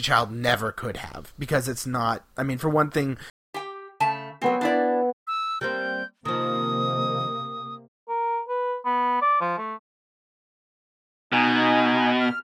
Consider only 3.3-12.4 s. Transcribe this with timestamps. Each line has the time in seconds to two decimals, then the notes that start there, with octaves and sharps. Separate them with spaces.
3.54 G4 G5
4.00 C#3 A3 A5
4.42 F#3 B3 C4 G#5
4.61 D4 E4 D5
5.27 E6
5.61 G3 A#3 C4 G6
6.25 C3 D#3 F3 A#3 D#6
8.09 A#4
8.49 B4
8.85 B3
9.22 D5
9.41 F3
9.58 A3
11.33 B2 D#4 G#5
12.20 F6